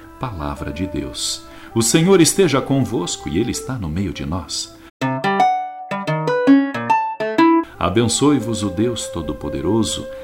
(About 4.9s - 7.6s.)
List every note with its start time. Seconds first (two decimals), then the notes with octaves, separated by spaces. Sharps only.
5.01 C3
5.24 G3
5.40 F#5
5.91 G3
6.07 D#3
6.27 B4
6.47 C#4
6.74 A#2
6.90 A5
7.20 A3
7.38 E4